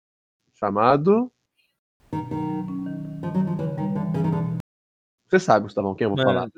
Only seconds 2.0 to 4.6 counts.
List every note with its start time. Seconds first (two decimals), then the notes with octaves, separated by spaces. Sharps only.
2.13 B2 D#3
2.31 D#3 F#3
2.50 F#3
2.68 C#4
2.86 D#3
3.05 D#3
3.23 D#3 F3
3.35 F#3
3.41 D#3
3.47 F3
3.59 C#3 E3
3.78 D#3 G3
3.95 D3 E3
4.14 C#3 E3
4.24 D#3
4.32 B2 D3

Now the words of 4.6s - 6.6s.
Você sabe, Gustavão, quem eu vou falar?